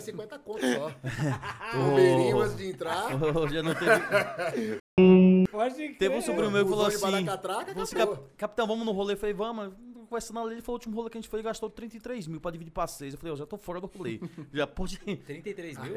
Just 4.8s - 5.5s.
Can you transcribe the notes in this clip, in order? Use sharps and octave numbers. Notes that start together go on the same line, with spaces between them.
F#3